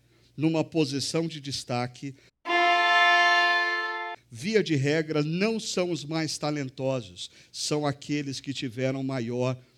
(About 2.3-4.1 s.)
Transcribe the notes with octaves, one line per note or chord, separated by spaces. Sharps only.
F4 A4